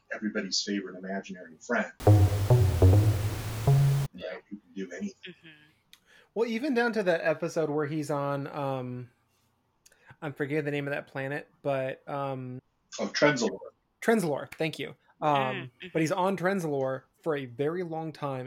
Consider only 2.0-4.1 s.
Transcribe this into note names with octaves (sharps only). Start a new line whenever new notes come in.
G#2
F#2
G#2
B2
F#2
E2
F#2
G#2
A2
C#3